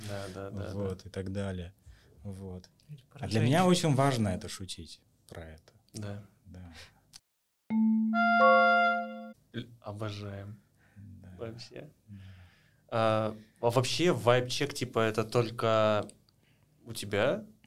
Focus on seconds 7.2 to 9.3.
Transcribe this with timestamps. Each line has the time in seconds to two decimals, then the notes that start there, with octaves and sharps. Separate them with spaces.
7.70 A3
8.15 F5
8.40 C5 C#6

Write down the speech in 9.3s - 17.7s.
Обожаем. Да. Вообще. Да. А, а вообще вайп-чек, типа, это только у тебя